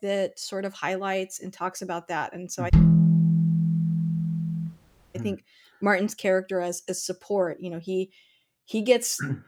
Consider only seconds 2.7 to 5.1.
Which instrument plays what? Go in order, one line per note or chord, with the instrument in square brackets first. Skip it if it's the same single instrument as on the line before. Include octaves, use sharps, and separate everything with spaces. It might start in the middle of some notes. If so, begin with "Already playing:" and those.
[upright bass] E3 G#3